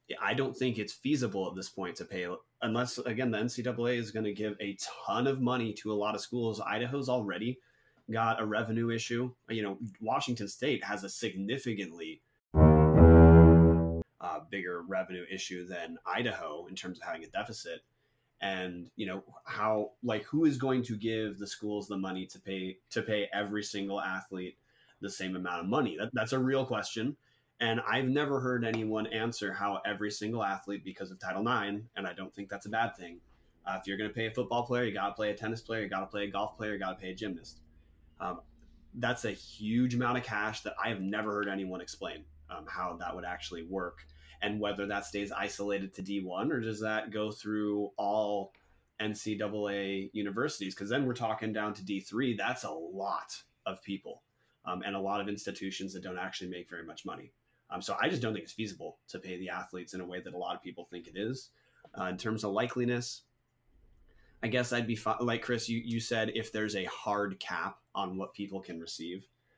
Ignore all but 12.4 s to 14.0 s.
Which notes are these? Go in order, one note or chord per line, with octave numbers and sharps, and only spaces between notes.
D#2
E2